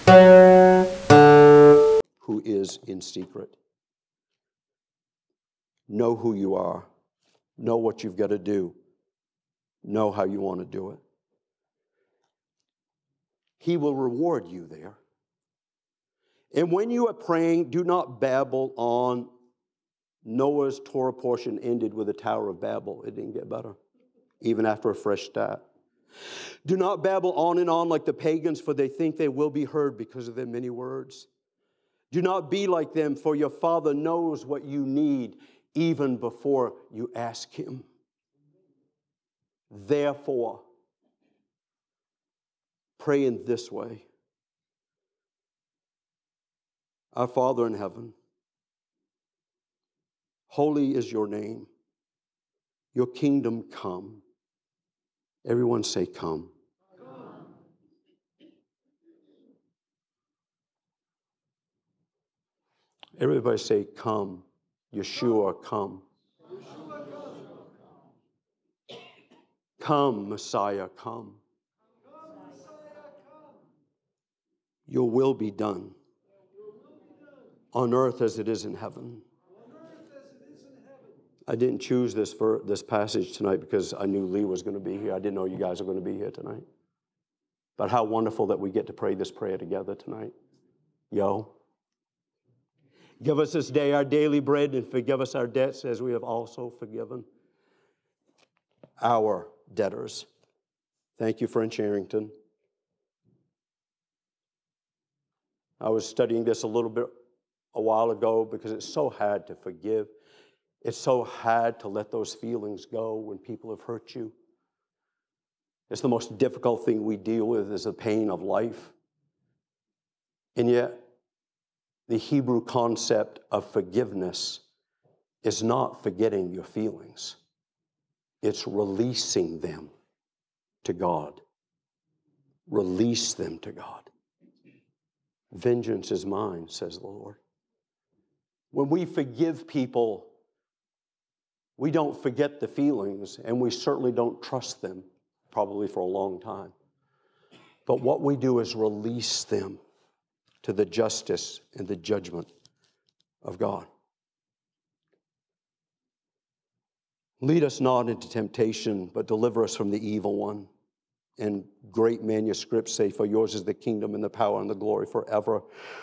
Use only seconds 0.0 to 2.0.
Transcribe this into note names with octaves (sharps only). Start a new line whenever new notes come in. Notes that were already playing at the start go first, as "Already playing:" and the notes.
F#3
D3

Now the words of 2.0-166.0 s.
who is in secret. Know who you are Know what you've got to do. Know how you want to do it. He will reward you there. And when you are praying, do not babble on. Noah's Torah portion ended with the Tower of Babel. It didn't get better, even after a fresh start. Do not babble on and on like the pagans, for they think they will be heard because of their many words. Do not be like them, for your Father knows what you need even before you ask Him. Therefore, pray in this way Our Father in heaven, holy is your name. Your kingdom come. Everyone say, Come. come. Everybody say, Come. Yeshua, come. Come, Messiah, come. Your will be done on earth as it is in heaven. I didn't choose this for this passage tonight because I knew Lee was going to be here. I didn't know you guys are going to be here tonight. But how wonderful that we get to pray this prayer together tonight. Yo. Give us this day our daily bread and forgive us our debts as we have also forgiven our debtors. Thank you, French Arrington. I was studying this a little bit a while ago because it's so hard to forgive. It's so hard to let those feelings go when people have hurt you. It's the most difficult thing we deal with is the pain of life. And yet, the Hebrew concept of forgiveness is not forgetting your feelings, it's releasing them to God. Release them to God. Vengeance is mine, says the Lord. When we forgive people, we don't forget the feelings, and we certainly don't trust them, probably for a long time. But what we do is release them to the justice and the judgment of God. Lead us not into temptation, but deliver us from the evil one. And great manuscripts say, For yours is the kingdom and the power and the glory forever.